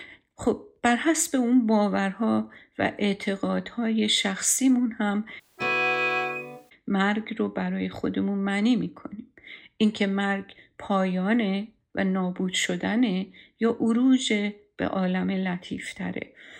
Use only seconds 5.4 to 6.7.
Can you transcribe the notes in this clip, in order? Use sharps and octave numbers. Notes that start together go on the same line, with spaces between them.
D3 B3 E4 F#4 D#7